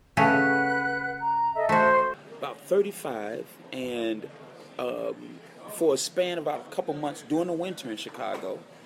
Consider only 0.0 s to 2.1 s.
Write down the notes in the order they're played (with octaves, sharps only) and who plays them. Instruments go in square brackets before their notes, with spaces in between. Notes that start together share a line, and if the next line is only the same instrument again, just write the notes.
[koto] C#3 A3 C#4 [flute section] B4 F#5 F#6
[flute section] A#5
A4 D#5 E5
[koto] A3 F#4 [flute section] C5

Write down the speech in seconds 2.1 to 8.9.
about 35, and um, for a span of about a couple months during the winter in Chicago,